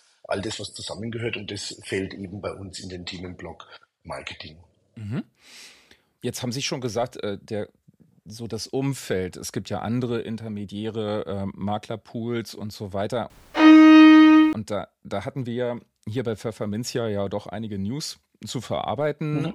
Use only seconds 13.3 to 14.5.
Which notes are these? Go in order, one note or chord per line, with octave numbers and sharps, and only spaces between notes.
D#4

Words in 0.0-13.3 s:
all das, was zusammengehört und das fällt eben bei uns in den Themenblock Marketing. Mhm. Jetzt haben Sie schon gesagt, äh, der so das Umfeld. Es gibt ja andere Intermediäre, äh, Maklerpools und so weiter.